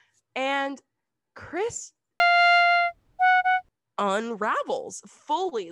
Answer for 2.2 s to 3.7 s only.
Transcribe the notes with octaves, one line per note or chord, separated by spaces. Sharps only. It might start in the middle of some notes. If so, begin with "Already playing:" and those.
Already playing: F5
F#5
F#5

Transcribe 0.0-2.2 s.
And Chris